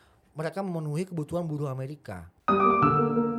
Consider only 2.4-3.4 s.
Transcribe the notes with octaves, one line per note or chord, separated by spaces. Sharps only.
G3 D#6
D6
A#3
D6
D3 E6
A#3
A#3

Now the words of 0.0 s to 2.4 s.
mereka memenuhi kebutuhan buruh Amerika.